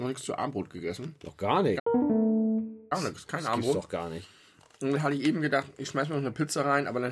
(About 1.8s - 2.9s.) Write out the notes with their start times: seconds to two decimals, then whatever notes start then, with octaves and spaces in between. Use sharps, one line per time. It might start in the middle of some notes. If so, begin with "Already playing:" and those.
1.86 A#4
1.94 B3
2.02 D4
2.10 A3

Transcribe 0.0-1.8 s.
noch nichts zu Abendbrot gegessen. Doch gar nichts.